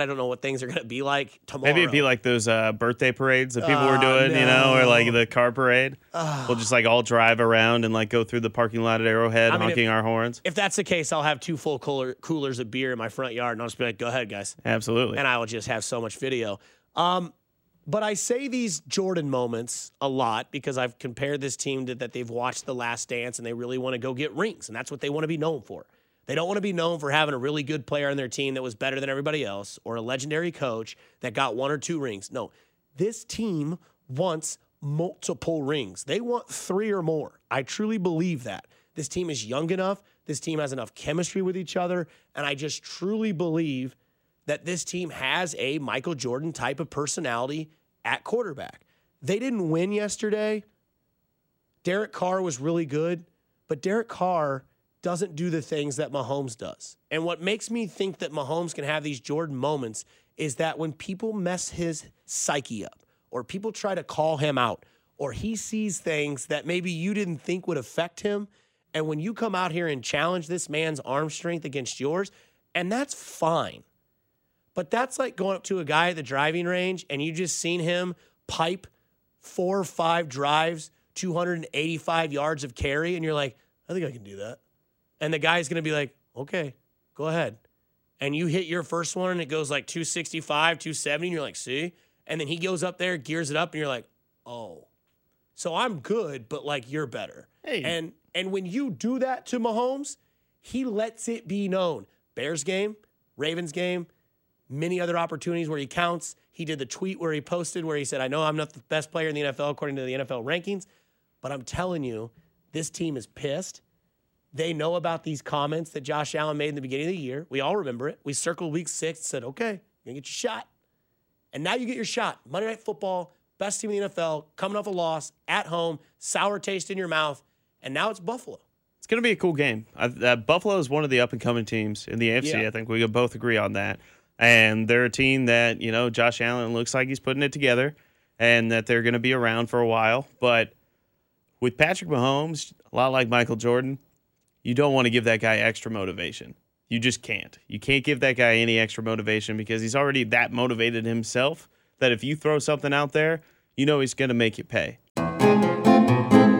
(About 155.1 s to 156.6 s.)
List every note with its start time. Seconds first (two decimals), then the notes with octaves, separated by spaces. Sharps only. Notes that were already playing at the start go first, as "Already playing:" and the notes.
155.17 E2
155.40 C3 G#3 D4 G#4
155.62 F3
155.85 A3 C4 F4
156.08 B2
156.31 G#3 C4 E4 A4